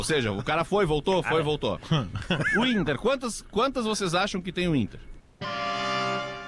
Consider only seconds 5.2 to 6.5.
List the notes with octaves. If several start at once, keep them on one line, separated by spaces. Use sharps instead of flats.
G3 C#4 D5 F5 C6